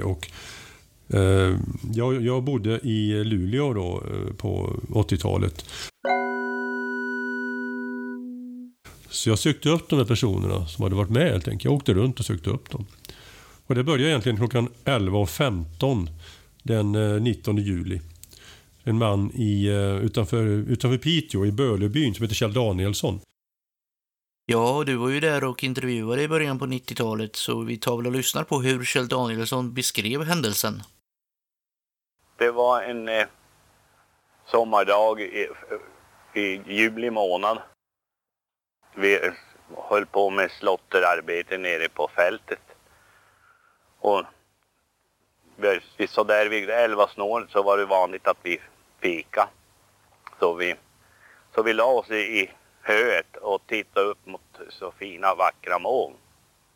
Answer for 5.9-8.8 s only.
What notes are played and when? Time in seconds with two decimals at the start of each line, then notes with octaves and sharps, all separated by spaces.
6.05 B3 G4 C#5 F5 F#5 B5 F#6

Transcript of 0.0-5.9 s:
Och, eh, jag, jag, bodde i Luleå då, eh, på 80-talet.